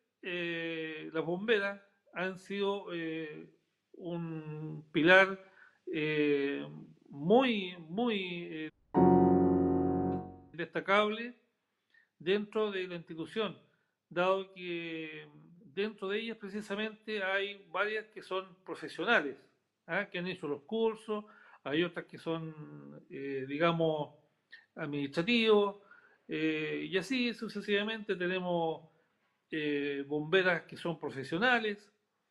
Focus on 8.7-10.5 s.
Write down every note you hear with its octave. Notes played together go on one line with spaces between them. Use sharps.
F#1 C#3 F3 F#3 F#5 A#5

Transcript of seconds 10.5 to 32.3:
destacable dentro de la institución, dado que dentro de ellas precisamente hay varias que son profesionales, ¿ah? que han hecho los cursos, hay otras que son, digamos, administrativos, eh, y así sucesivamente tenemos eh, bomberas que son profesionales,